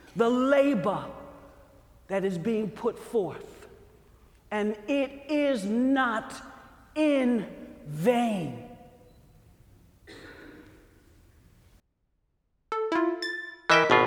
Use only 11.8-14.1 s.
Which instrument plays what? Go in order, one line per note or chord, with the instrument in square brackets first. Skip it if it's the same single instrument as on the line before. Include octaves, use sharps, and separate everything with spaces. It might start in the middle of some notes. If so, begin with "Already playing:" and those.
[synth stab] A4
E4 F4
A6
[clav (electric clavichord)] E3 E5 G5 [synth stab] A#4 D#5 B6
[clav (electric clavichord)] G#1 B2 F4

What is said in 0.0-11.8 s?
the labor that is being put forth, and it is not in vain.